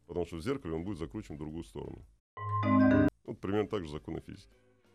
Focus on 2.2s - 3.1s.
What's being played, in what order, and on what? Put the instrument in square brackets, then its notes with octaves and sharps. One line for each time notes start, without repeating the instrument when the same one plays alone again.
[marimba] G#2
C6
G#3 C4 D#4 D5 D#5
D2 D5 D#5 G6
G2 D3 D4 G#4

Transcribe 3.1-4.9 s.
Вот примерно так же законы физики.